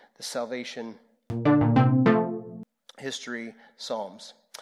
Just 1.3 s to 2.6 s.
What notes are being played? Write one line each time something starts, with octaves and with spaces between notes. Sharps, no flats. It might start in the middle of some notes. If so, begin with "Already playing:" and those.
Already playing: A#2
D3 D4
A#2
C3 C4
F3 A3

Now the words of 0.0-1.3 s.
the salvation